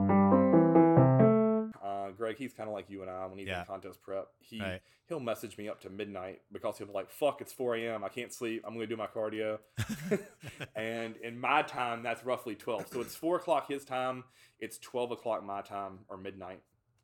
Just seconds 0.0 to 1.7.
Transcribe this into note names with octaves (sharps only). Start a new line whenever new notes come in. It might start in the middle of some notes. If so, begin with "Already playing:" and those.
Already playing: G2
G3
C4
E3
E3
C3
A3